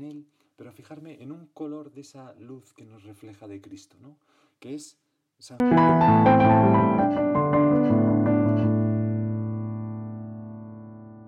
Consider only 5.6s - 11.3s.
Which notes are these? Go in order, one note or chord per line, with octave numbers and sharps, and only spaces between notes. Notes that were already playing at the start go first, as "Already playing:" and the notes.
Already playing: B3
E3
B5
E3
A5
A2
C4 G5
A2 G5
A5
G3
B5
A2
D4 G5
D4
D3 C6
D4 C6
B3
A2
D4
D4
A2
A2